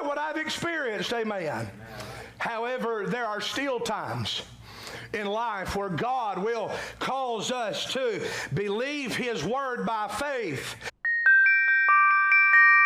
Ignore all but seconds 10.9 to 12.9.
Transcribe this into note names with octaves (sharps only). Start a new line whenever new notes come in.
A#6
G6
D7
G6
D6
D7
D7
A#6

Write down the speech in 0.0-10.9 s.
what I've experienced, amen. However, there are still times in life where God will cause us to believe His Word by faith.